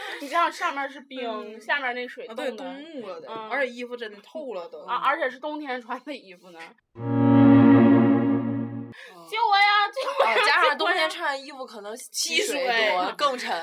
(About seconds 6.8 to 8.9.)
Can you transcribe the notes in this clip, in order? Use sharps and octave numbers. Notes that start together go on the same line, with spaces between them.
A#2 C#4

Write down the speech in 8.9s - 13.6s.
嗯救我呀！救我啊呀！加上冬天穿衣服可能吸吸水水多 更沉。